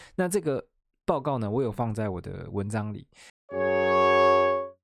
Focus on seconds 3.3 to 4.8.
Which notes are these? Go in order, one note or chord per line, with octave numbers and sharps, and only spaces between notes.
F#2 F#3 G#4 C#5